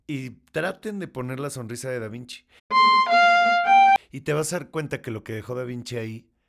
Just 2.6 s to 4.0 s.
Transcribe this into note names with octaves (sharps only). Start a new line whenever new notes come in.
C6
F5
G5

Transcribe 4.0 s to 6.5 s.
Y te vas a dar cuenta que lo que dejó Da Vinci ahí